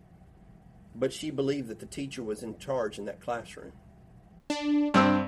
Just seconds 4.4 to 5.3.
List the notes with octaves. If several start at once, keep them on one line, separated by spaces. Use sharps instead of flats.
D4
G2 C4 D4 E6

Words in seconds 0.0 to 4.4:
but she believed that the teacher was in charge in that classroom.